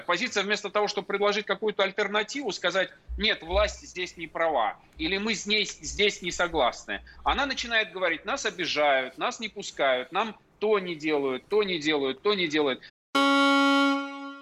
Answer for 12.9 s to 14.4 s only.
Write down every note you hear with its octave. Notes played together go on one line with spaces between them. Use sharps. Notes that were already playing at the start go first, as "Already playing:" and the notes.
C#4